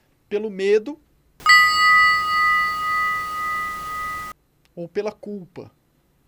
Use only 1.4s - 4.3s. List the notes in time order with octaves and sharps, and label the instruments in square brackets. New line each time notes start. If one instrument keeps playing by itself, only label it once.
[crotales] D#6 B6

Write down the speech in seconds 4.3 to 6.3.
ou pela culpa.